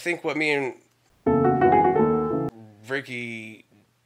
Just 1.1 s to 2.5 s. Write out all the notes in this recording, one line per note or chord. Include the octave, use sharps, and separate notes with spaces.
F#1 E2 C#3 A4
F#4
G#1 F#2 E3 F#4
G#4
F#4
D#2 D#3 A4
C#3 E3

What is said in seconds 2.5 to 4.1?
Ricky,